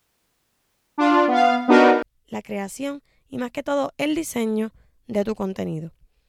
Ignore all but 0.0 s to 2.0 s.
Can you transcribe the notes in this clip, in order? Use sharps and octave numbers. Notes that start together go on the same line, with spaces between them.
D4 F4
B3 F5
B3 D4 D#4 F#4 A#4